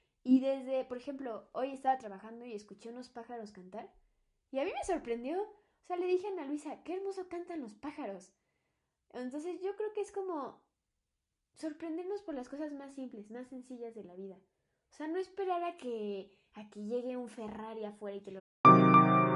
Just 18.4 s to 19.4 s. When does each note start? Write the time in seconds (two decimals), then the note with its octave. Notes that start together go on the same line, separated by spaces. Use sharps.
18.65 C3 D#3 F#3 D6
18.94 D6